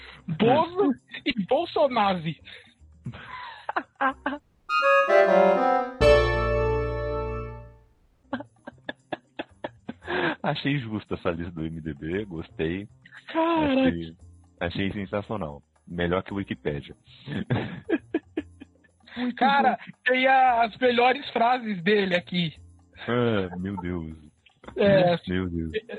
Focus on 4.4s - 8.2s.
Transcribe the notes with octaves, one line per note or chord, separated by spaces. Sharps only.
D#6 F6
C#5 D#6
G#3 F4 G4 D5 E5
F#3 G3 F4
B3 C4
A#1 A4 D5 C#6 E6